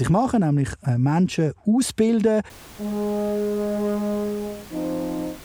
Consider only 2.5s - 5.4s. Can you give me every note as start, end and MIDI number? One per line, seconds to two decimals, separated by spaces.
2.81 4.62 56
4.72 5.31 53
4.72 5.31 60
4.72 5.31 63